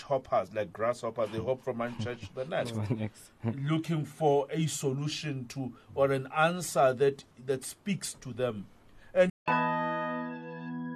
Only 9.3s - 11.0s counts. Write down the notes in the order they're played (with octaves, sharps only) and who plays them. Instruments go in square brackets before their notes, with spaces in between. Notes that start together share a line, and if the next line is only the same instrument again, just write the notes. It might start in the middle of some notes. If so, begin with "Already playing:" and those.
[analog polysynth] E3 B3 G#6 [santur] B4 [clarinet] D#5 [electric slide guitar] A5